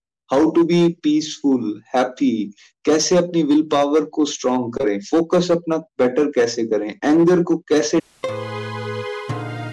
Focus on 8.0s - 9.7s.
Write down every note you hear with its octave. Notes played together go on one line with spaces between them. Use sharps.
A2 G#4 B4 C5 C6
A#2 D3 D#4 F5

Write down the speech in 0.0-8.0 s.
how to be peaceful happy कैसे अपनी विल पावर को स्ट्रॉन्ग करें फोकस अपना बेटर कैसे करें एंगर को कैसे